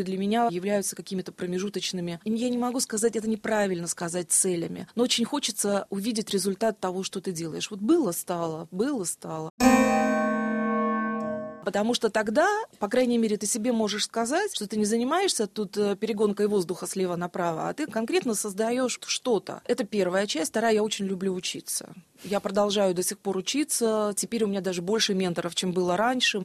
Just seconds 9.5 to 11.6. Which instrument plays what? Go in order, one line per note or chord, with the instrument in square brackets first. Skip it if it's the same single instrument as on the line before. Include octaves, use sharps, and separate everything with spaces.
[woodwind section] D#3 A3 [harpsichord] B3 C4